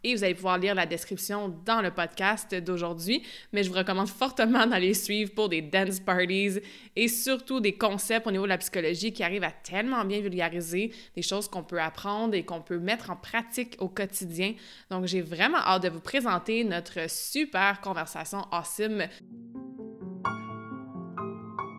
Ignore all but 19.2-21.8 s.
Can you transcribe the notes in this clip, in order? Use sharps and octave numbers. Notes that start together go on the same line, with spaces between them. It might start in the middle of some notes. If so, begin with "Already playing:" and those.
Already playing: A#2 F#3
A#2
C4
A3
F#3
A2 C#6 F6
A2
C4
F3
A2 C6 D#6
A2
C#6